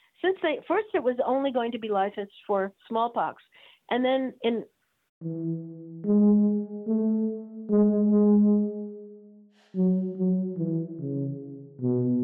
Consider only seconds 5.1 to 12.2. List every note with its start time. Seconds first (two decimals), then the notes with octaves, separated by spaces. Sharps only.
5.22 E3
6.05 G#3
6.87 A3
7.70 G#3
8.11 G#3
9.76 F#3
10.17 F#3
10.58 E3
10.99 C#3
11.81 B2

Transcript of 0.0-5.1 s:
since they first it was only going to be licensed for smallpox, and then in